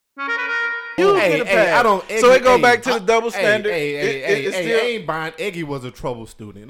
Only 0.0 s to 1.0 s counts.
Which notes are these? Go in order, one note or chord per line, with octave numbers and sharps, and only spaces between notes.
C#4
A#4
B4
A#4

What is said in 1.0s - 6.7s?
you Hey, get a hey, pass. I don't. so it go hey, back to the double hey, standard. Hey, It- hey, it- hey, it's hey, still- I ain't buying. Eggy was a trouble student.